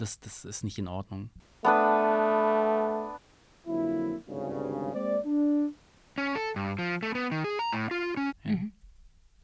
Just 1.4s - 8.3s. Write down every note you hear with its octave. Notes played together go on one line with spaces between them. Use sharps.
A3 B3 D4 B4
F2 D3 F3 F#3 A#3 E4
G#1 D2 G2 C#3
G#3 A#3 C4 C5 D5
D4
C#4
A4
G2
F3
A3
B3
D#3
G#4
A#5
A2
F4
C#4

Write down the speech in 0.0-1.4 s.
Das, das ist nicht in Ordnung.